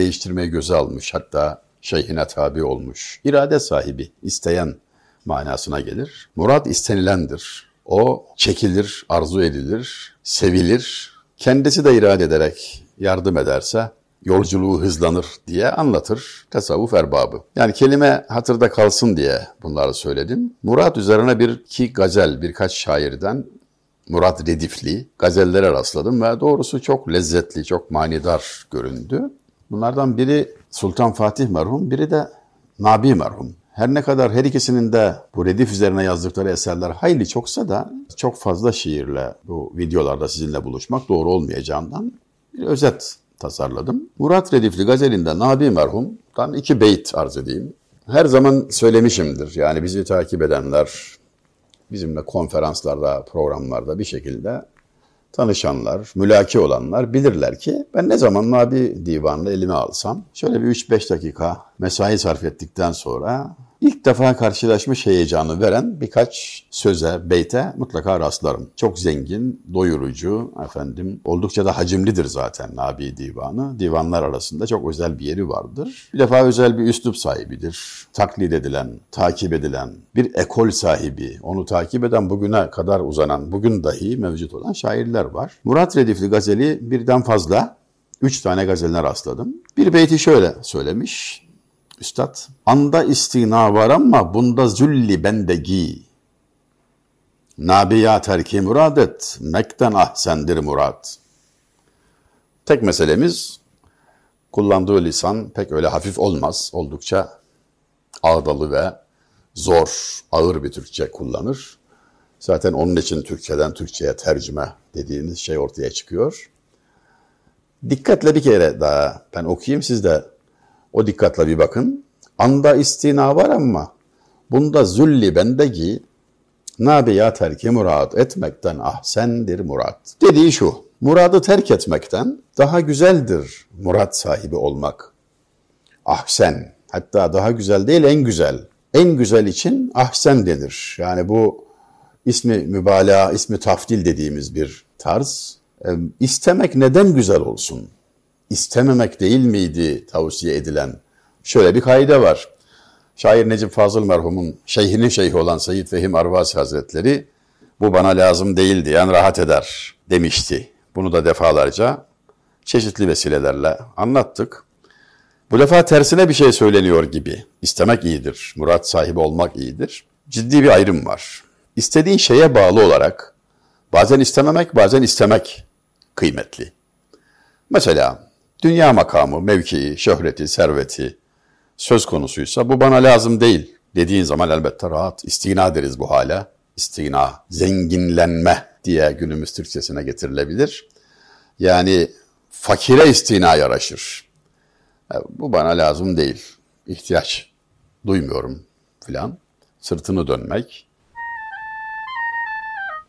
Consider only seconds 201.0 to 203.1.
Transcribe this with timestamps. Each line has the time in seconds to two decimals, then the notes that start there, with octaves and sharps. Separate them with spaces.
201.16 A#5
201.36 A5
201.51 G5
201.56 A5
202.07 C6
202.15 A#5
202.32 A#5
202.46 A5
202.61 A5
202.77 G5
202.89 D#5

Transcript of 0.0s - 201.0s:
değiştirmeyi göze almış, hatta şeyhine tabi olmuş. İrade sahibi, isteyen manasına gelir. Murad istenilendir. O çekilir, arzu edilir, sevilir. Kendisi de irade ederek yardım ederse yolculuğu hızlanır diye anlatır tasavvuf erbabı. Yani kelime hatırda kalsın diye bunları söyledim. Murat üzerine bir iki gazel birkaç şairden Murat Redifli gazellere rastladım ve doğrusu çok lezzetli, çok manidar göründü. Bunlardan biri Sultan Fatih merhum, biri de Nabi merhum. Her ne kadar her ikisinin de bu redif üzerine yazdıkları eserler hayli çoksa da çok fazla şiirle bu videolarda sizinle buluşmak doğru olmayacağından bir özet tasarladım. Murat Redifli gazelinde Nabi merhumdan iki beyt arz edeyim. Her zaman söylemişimdir. Yani bizi takip edenler, bizimle konferanslarda, programlarda bir şekilde tanışanlar, mülaki olanlar bilirler ki ben ne zaman Nabi divanını elime alsam şöyle bir 3-5 dakika mesai sarf ettikten sonra ilk defa karşılaşmış heyecanı veren birkaç söze, beyte mutlaka rastlarım. Çok zengin, doyurucu, efendim oldukça da hacimlidir zaten Nabi Divanı. Divanlar arasında çok özel bir yeri vardır. Bir defa özel bir üslup sahibidir. Taklit edilen, takip edilen, bir ekol sahibi, onu takip eden bugüne kadar uzanan, bugün dahi mevcut olan şairler var. Murat Redifli gazeli birden fazla, üç tane gazeline rastladım. Bir beyti şöyle söylemiş. Üstad, anda istina var ama bunda zülli bendegi. Nabiya terki muradet, mekten ahsendir murat. Tek meselemiz, kullandığı lisan pek öyle hafif olmaz. Oldukça ağdalı ve zor, ağır bir Türkçe kullanır. Zaten onun için Türkçeden Türkçe'ye tercüme dediğiniz şey ortaya çıkıyor. Dikkatle bir kere daha ben okuyayım siz de o dikkatle bir bakın. Anda istina var ama bunda zulli bendeki nabiya terki murad etmekten ahsendir murat. Dediği şu, muradı terk etmekten daha güzeldir murat sahibi olmak. Ahsen, hatta daha güzel değil en güzel. En güzel için ahsen denir. Yani bu ismi mübalağa, ismi tafdil dediğimiz bir tarz. E, istemek neden güzel olsun? İstememek değil miydi tavsiye edilen? Şöyle bir kaide var. Şair Necip Fazıl merhumun şeyhinin şeyhi olan Seyyid Fehim Arvasi Hazretleri bu bana lazım değil diyen rahat eder demişti. Bunu da defalarca çeşitli vesilelerle anlattık. Bu defa tersine bir şey söyleniyor gibi. İstemek iyidir, murat sahibi olmak iyidir. Ciddi bir ayrım var. İstediğin şeye bağlı olarak bazen istememek, bazen istemek kıymetli. Mesela dünya makamı, mevkii, şöhreti, serveti söz konusuysa bu bana lazım değil dediğin zaman elbette rahat istina deriz bu hale. İstina, zenginlenme diye günümüz Türkçesine getirilebilir. Yani fakire istina yaraşır. E, bu bana lazım değil. İhtiyaç duymuyorum filan. Sırtını dönmek,